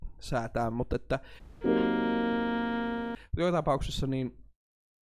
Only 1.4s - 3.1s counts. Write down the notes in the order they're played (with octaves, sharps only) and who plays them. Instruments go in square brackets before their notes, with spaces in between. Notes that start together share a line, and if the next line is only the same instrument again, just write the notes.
[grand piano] F#3 C4 D#4 G4 A#4 [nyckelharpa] A#3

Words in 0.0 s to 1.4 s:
säätää, mutta että